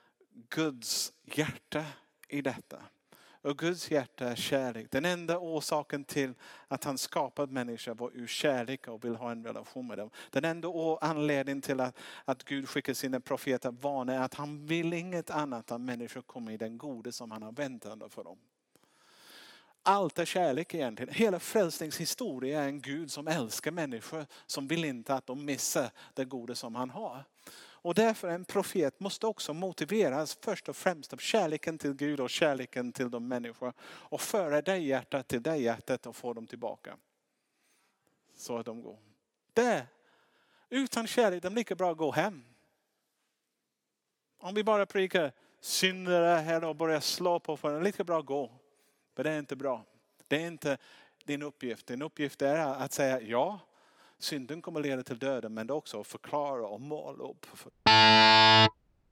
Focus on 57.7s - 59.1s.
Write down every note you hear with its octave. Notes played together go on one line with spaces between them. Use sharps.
E4 A4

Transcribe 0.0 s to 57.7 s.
Guds hjärta i detta. Och Guds hjärta är kärlek. Den enda orsaken till att han skapade människor var ur kärlek och vill ha en relation med dem. Den enda anledningen till att, att Gud skickar sina profeter varna är att han vill inget annat än att människor kommer i den gode som han har väntat för dem. Allt är kärlek egentligen. Hela frälsningshistoria är en Gud som älskar människor som vill inte att de missar det goda som han har. Och därför en profet måste också motiveras först och främst av kärleken till Gud och kärleken till de människor. Och föra det hjärtat till det hjärtat och få dem tillbaka. Så att de går. Det, utan kärlek, de lika bra att gå hem. Om vi bara predikar syndare här och börjar slå på för lika bra att gå. Men det är inte bra. Det är inte din uppgift. Din uppgift är att säga ja, synden kommer leda till döden men det är också att förklara och måla upp för